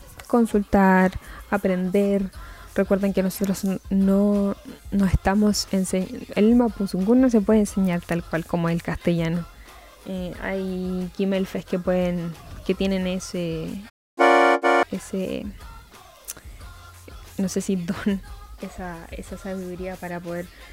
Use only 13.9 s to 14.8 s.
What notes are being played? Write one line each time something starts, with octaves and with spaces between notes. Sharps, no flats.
C#4 F4 A#4 D5 F#5
C#4 F4 A#4 D5 F#5